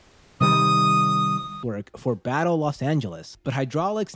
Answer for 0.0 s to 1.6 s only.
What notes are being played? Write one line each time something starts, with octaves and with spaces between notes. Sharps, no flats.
C3 D#3 G3 D#6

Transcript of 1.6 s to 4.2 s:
work for Battle Los Angeles, but Hydraulx